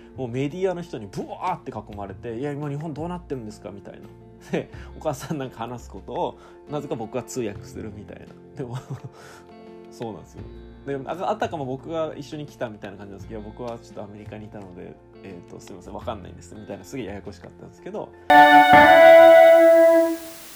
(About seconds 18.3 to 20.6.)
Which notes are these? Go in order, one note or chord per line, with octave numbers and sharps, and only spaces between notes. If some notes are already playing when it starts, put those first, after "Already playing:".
Already playing: D4 F#5
D4
E4